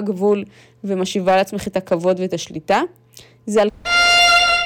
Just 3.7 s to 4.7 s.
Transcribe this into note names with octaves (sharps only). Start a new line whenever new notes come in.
F5 F7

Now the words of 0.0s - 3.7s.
גבול ומשיבה לעצמך את הכבוד ואת השליטה. זה על